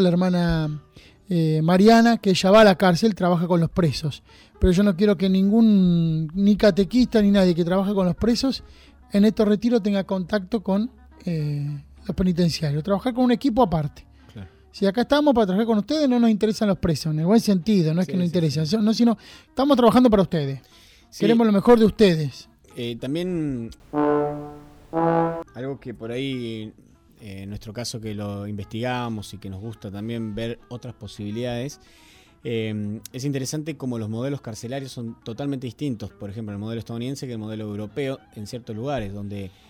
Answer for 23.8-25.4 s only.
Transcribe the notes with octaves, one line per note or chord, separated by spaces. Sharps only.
D3
E3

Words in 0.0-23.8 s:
la hermana eh, Mariana, que ella va a la cárcel, trabaja con los presos. Pero yo no quiero que ningún, ni catequista ni nadie que trabaje con los presos en estos retiros tenga contacto con eh, los penitenciarios. Trabajar con un equipo aparte. Si acá estamos para trabajar con ustedes, no nos interesan los presos, en el buen sentido, no es que nos interesa, no, sino estamos trabajando para ustedes. Queremos lo mejor de ustedes. Eh, también